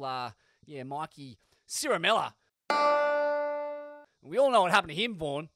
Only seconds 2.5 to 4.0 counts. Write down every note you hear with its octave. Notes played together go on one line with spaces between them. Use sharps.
D4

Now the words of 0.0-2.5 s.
Uh, yeah, Mikey Ciaramella.